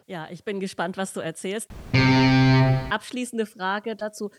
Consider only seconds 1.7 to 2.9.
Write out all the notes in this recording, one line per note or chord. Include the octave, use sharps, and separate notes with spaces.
C3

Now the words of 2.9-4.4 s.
Abschließende Frage dazu.